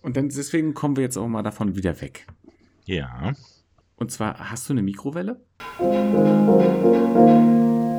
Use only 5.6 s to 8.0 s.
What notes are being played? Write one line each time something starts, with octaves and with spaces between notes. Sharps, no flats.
G#3 C4 F4
D#3 G#3 C4 F4 A#4
D#3 F#3 C4 F4 A#4
A#3 C#4 F4 A#4
D#3 A#3 F4 C5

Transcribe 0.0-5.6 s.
Und dann, deswegen kommen wir jetzt auch mal davon wieder weg. Ja. Und zwar, hast du eine Mikrowelle?